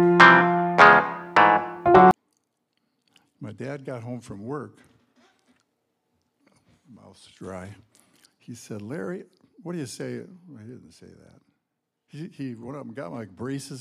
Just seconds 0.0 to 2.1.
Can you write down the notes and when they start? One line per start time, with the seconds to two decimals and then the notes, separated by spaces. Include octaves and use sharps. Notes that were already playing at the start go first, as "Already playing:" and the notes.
Already playing: F3 F4
0.20 C3 E3 G3 C4
0.78 E2 C#3 F3 G#3
1.36 G#2 E3 A3
1.86 F4
1.94 D3 F#3 F#4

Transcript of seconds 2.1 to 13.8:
My dad got home from work, mouth's dry. He said, Larry, what do you say? He didn't say that. He, he went up and got my braces.